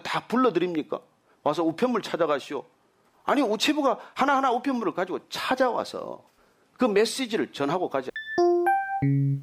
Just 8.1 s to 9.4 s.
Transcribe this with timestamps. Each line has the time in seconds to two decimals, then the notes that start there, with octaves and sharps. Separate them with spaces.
8.16 A6
8.38 F4
8.66 G5
9.02 C#3